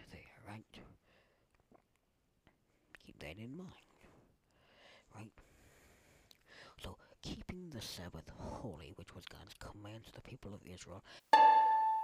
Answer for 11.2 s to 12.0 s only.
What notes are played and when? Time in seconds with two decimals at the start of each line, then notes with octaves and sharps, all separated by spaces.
11.33 A5